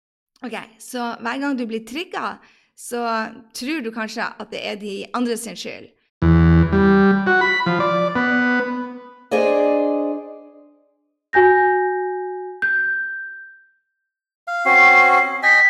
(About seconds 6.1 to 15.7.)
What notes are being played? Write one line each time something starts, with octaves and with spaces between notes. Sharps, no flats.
E2
G3
F#4
B5
F3
D5
B3
D4 G#4 C5 D5 D#5
F#4 G#5 G6 A#6
G6
F5
C4 C#4 F#4 C7
D#5 G5 G#5 B6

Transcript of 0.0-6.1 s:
Ok, Så hver gang du blir trigga, så tror du kanskje at det er de andre sin skyld.